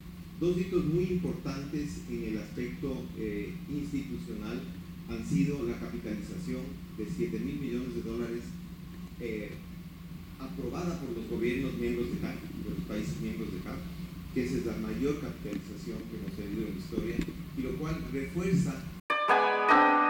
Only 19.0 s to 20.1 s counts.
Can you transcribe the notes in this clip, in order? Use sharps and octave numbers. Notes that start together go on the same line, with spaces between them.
D5
G#3 B3 G#5 B5
B3 C4 D4 D#5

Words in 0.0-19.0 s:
Dos hitos muy importantes en el aspecto eh, institucional han sido la capitalización de 7 mil millones de dólares eh, aprobada por los gobiernos miembros de CAF, de los países miembros de CAF, que esa es la mayor capitalización que hemos tenido en la historia, y lo cual refuerza